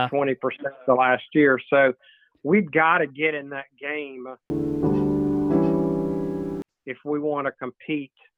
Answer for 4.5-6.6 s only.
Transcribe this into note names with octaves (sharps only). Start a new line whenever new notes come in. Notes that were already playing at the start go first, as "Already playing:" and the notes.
Already playing: E2 D3 A3 E4
D2 D3 G3
E3 G3 C#4 E4